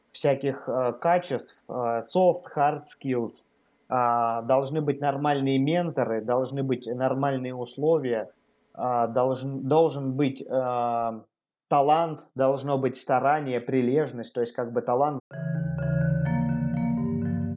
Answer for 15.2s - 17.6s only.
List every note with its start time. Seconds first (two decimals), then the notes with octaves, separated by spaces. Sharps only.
15.31 C#3 E3
15.55 D#2
15.78 C#3 E3
16.01 D3
16.25 F3 A#3
16.49 D3
16.74 F3 A#3
16.97 G2
17.22 D3 F3